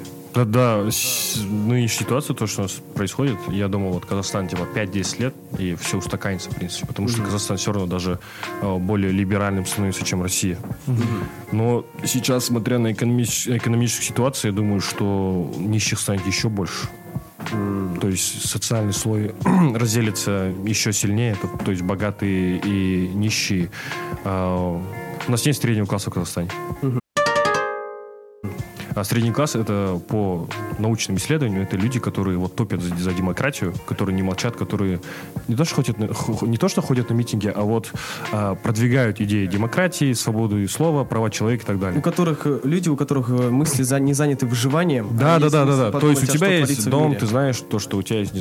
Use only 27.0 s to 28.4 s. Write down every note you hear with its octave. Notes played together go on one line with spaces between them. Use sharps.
D5
A#4
D5
G#4
C5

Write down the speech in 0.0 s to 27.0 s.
Да, да, с- нынешняя ситуация, то, что у нас происходит, я думал, вот Казахстан, типа, 5-10 лет, и все устаканится, в принципе, потому что Казахстан все равно даже э, более либеральным становится, чем Россия. Но сейчас, смотря на экономич- экономическую ситуацию, я думаю, что нищих станет еще больше. То есть социальный слой разделится еще сильнее, то, то есть богатые и нищие. А, у нас нет среднего класса в Казахстане.